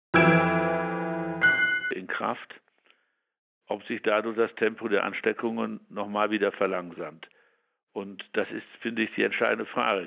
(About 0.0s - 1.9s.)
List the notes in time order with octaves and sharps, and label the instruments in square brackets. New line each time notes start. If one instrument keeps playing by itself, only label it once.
[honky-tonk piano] F2 E3 E6 G#6 D7 E7
F#6 C7